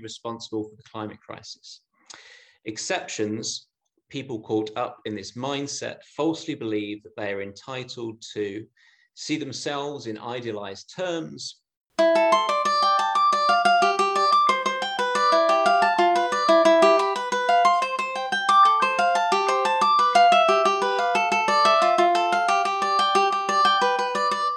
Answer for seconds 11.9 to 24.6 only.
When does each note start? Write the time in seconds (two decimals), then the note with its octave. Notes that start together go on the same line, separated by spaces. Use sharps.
11.99 E4
12.15 A4
12.32 C6
12.49 D5
12.65 D5
12.82 G5
12.99 A5
13.15 D6
13.32 D5
13.49 F5
13.65 F5
13.82 G4
13.99 G4
14.16 D5
14.32 D6
14.49 C5
14.66 C5
14.82 G5
14.99 B4
15.15 D5
15.32 E4
15.49 G4
15.66 F5
15.82 A5
15.98 F4
16.15 B4
16.32 D5
16.49 E4
16.65 E4
16.82 G4
16.99 B5
17.16 B4
17.32 B4
17.49 F5
17.65 C6
17.82 C5
17.99 C5
18.15 G5
18.32 G5
18.49 D6
18.65 A4
18.82 C5
18.99 F5
19.15 A5
19.32 G4
19.48 C5
19.65 A5
19.81 D6
19.99 B4
20.15 F5
20.32 E5
20.48 G4
20.65 G4
20.82 B4
20.99 F5
21.15 A4
21.32 A4
21.48 D5
21.65 E5
21.82 F4
21.98 F4
22.15 A4
22.32 F5
22.48 G4
22.65 G4
22.82 D5
22.99 G5
23.15 G4
23.32 G4
23.49 D5
23.65 G5
23.81 B4
23.99 B4
24.15 D5
24.31 D5